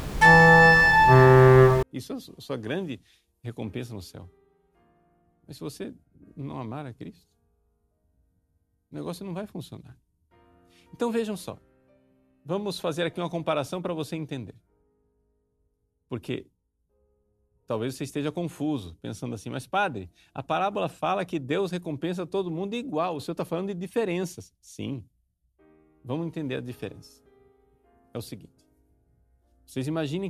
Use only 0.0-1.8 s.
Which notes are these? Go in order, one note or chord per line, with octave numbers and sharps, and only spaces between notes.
E3 A5
C3